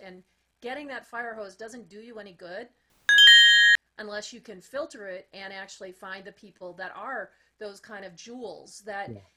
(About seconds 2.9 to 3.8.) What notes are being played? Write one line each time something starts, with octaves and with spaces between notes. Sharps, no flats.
G#6
G7
A#6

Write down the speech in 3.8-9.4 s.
unless you can filter it and actually find the people that are those kind of jewels that yeah.